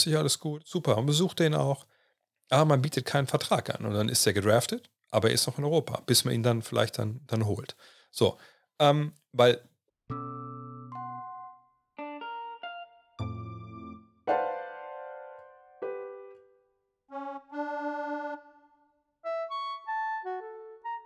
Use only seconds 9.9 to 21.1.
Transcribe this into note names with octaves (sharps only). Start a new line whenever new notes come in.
B2 C#4 A4 D6 E6
F#5 C6
D4
A#4
F5
F2 A2 D6
B4 C5 D5 F5 F#5 A5
G4 B4
C#4
D4
E5
C#6
A5
F#4
A4
A#5